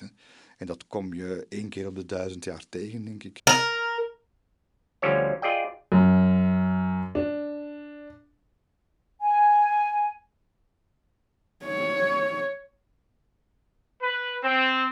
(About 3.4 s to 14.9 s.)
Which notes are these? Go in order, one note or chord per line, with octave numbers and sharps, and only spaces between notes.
A#4
D2 D3 F3 G3 C#4 C#5
F4 G#4 D5 D#5 G5
F#2
D4
G#5
C#5
B4
C4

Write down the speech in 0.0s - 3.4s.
Hè. En dat kom je één keer op de duizend jaar tegen, denk ik.